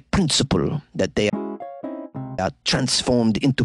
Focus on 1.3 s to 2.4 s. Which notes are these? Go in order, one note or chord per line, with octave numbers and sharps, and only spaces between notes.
G#3 C#4 E4 F#4 G#4
C#5 F5
C4 C#4 D#4 E4
C#2 C3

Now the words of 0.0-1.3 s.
principle that they